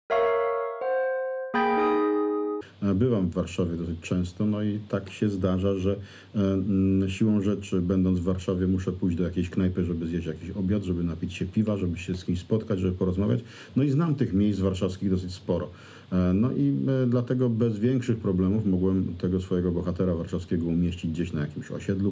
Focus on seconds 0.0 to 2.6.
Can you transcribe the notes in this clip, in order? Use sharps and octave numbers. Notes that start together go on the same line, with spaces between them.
A#4 C#5 E5 F5 C#6 F6
C5 F#5
A#3 G#4 G5 B5 G6 A6
D#4 G#4 D#6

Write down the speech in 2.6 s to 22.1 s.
bywam w Warszawie dosyć często, no i tak się zdarza, że e, siłą rzeczy, będąc w Warszawie, muszę pójść do jakiejś knajpy, żeby zjeść jakiś obiad, żeby napić się piwa, żeby się z kimś spotkać, żeby porozmawiać. No i znam tych miejsc warszawskich dosyć sporo. E, No i e, dlatego bez większych problemów mogłem tego swojego bohatera warszawskiego umieścić gdzieś na jakimś osiedlu